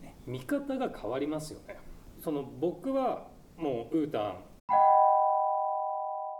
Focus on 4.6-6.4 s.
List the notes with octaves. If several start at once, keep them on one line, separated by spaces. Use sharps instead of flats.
D#5 F#5 G5 B5